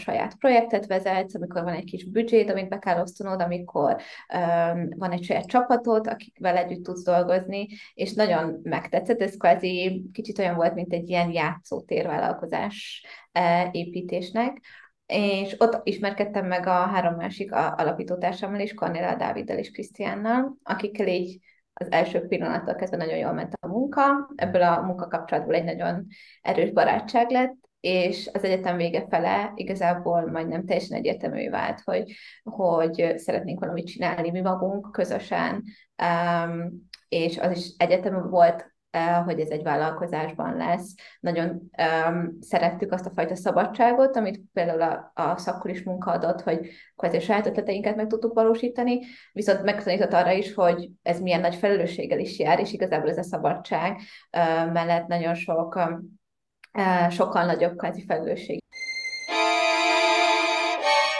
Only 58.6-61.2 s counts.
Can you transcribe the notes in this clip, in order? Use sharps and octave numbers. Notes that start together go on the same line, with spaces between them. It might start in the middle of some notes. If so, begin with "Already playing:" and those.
C7
E4 F4 A4 D#6 D7
D5 D#5 G5 A5 C#6 C#7